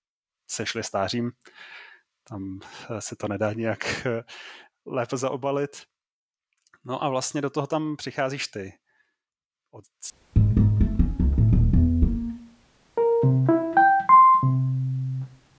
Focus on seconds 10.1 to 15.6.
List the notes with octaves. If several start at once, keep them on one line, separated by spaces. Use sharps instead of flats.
G#2
G#2
A3
C#4
C#2
A2
D#1
E2
A#3
A#4
C3
E4
G5
C6
C3